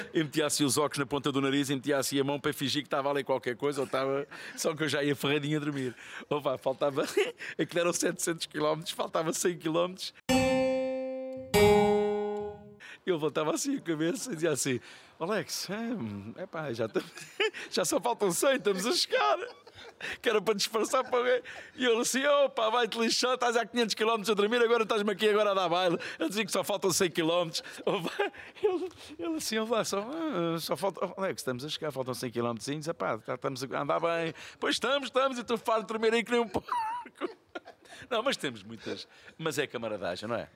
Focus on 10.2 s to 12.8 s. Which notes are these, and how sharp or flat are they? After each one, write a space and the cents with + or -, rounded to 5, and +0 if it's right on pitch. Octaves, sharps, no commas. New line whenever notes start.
C4 +0 A5 +20
G#3 +0 G5 +40 A#5 +0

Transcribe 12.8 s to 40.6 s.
e eu voltava assim a cabeça e dizia assim: Alex, é, é pá, já, já só faltam 100, estamos a chegar que era para disfarçar para ver. E ele assim, opa, vai-te lixar, estás há 500 km a dormir, agora estás-me aqui agora a dar baile, a dizer que só faltam 100 km. Ele, ele assim, ele lá, só, ah, só falta, Alex, estamos a chegar, faltam 100 km, tá- estamos a andar bem. Pois estamos, estamos, e tu de dormir aí que nem um porco. Não, mas temos muitas. Mas é camaradagem, não é?